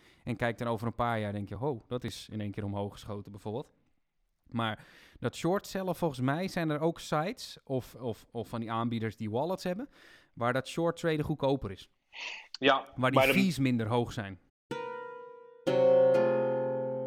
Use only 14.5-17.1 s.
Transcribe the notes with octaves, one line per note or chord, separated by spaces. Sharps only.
A#4 B4
C3 F#3 F#4
A3 F4 G#4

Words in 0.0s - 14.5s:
En kijk dan over een paar jaar, denk je, ho, dat is in één keer omhoog geschoten bijvoorbeeld. Maar dat short cellen, volgens mij zijn er ook sites of, of, of van die aanbieders die wallets hebben, waar dat short traden goedkoper is. ja Waar die de- fees minder hoog zijn.